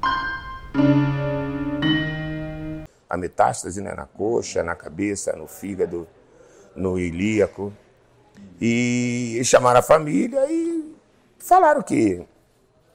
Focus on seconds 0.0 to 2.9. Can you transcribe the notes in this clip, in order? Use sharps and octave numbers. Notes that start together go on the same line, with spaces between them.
C6 G6
C#3 D4
D#3 A#6 F#7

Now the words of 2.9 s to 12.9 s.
a metástase né, na coxa, na cabeça, no fígado, no ilíaco. E chamaram a família e falaram que,